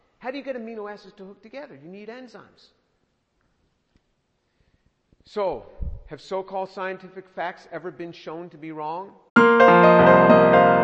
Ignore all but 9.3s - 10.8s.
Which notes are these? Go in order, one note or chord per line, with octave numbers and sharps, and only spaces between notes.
A#3 C6 F6
C5 F5
F3
D#5
C2
C5
A#3 D#5
C5 F5